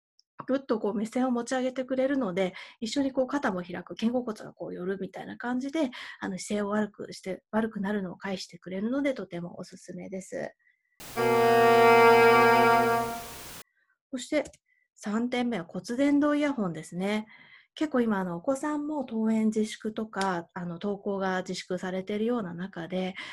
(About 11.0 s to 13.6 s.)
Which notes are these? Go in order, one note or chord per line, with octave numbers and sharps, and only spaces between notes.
B2 A#3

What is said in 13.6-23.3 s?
そして、3点目は骨伝導イヤホンですね。結構今、あの、お子さんも登園自粛とか、あの、登校が自粛されているような中で、